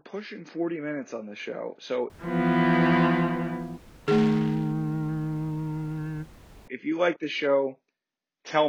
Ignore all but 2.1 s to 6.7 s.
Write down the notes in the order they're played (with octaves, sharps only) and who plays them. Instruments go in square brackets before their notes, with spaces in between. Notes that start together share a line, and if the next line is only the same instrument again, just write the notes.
[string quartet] E3 F3 B3
[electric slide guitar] D#3 [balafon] A3 G#4